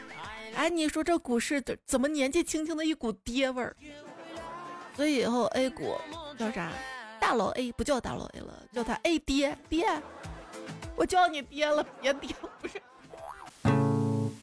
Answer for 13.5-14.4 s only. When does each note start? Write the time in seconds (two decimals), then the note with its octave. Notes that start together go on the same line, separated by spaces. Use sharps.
13.65 A2 C#3 A3